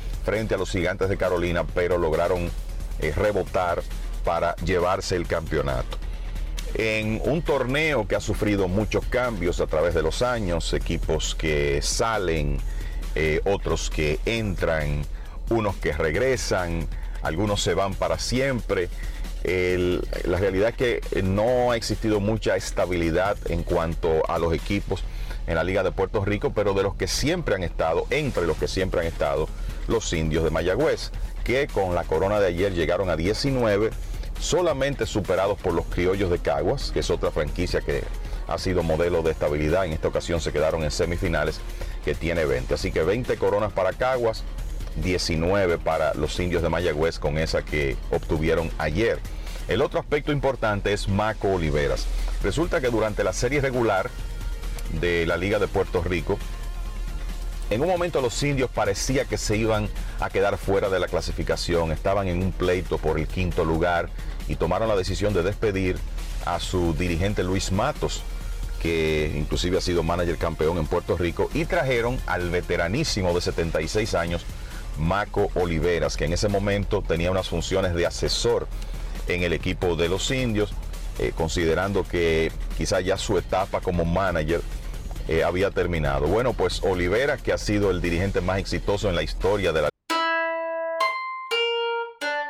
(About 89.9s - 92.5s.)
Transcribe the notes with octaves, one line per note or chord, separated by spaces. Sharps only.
E4
C6
A#4
D4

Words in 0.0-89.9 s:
frente a los gigantes de Carolina, pero lograron eh, rebotar para llevarse el campeonato. En un torneo que ha sufrido muchos cambios a través de los años, equipos que salen, eh, otros que entran, unos que regresan, algunos se van para siempre. La realidad es que no ha existido mucha estabilidad en cuanto a los equipos en la Liga de Puerto Rico, pero de los que siempre han estado, entre los que siempre han estado, los indios de Mayagüez, que con la corona de ayer llegaron a 19, solamente superados por los criollos de Caguas, que es otra franquicia que ha sido modelo de estabilidad. En esta ocasión se quedaron en semifinales, que tiene 20. Así que 20 coronas para Caguas, 19 para los indios de Mayagüez con esa que obtuvieron ayer. El otro aspecto importante es Maco Oliveras. Resulta que durante la serie regular de la Liga de Puerto Rico. En un momento los indios parecía que se iban a quedar fuera de la clasificación, estaban en un pleito por el quinto lugar y tomaron la decisión de despedir a su dirigente Luis Matos, que inclusive ha sido manager campeón en Puerto Rico, y trajeron al veteranísimo de 76 años, Maco Oliveras, que en ese momento tenía unas funciones de asesor en el equipo de los indios, eh, considerando que quizá ya su etapa como manager eh, había terminado. Bueno, pues Olivera, que ha sido el dirigente más exitoso en la historia de la